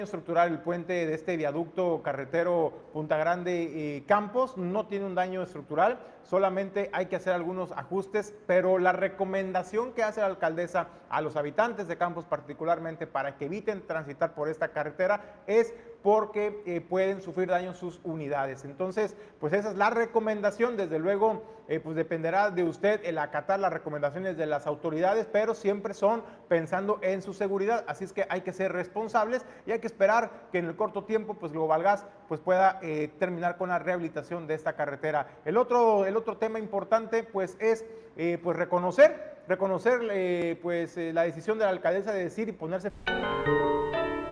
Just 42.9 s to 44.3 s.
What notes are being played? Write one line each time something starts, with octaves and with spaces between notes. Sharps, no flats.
F#3 A#3 C4 A4 F#5
C#3 G#4 A#4 D5 C6
D3 A4 A#5 C6
D4 E4 G4
E4 F#4 A4 D#5 E5 B5 E6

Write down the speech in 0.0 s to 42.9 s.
estructural el puente de este viaducto carretero Punta Grande y Campos, no tiene un daño estructural, solamente hay que hacer algunos ajustes, pero la recomendación que hace la alcaldesa a los habitantes de Campos particularmente para que eviten transitar por esta carretera es porque eh, pueden sufrir daño sus unidades. Entonces, pues esa es la recomendación. Desde luego, eh, pues dependerá de usted el acatar las recomendaciones de las autoridades, pero siempre son pensando en su seguridad. Así es que hay que ser responsables y hay que esperar que en el corto tiempo, pues Global Gas pues pueda eh, terminar con la rehabilitación de esta carretera. El otro, el otro tema importante, pues es pues reconocer reconocer eh, pues, eh, la decisión de la alcaldesa de decir y ponerse